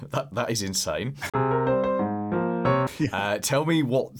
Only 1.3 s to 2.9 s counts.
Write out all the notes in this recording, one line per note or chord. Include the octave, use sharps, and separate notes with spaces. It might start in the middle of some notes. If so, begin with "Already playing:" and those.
C3 G#4
A#4
G3 C4 C5
C5
G#2
F3 A#3
C3 C#5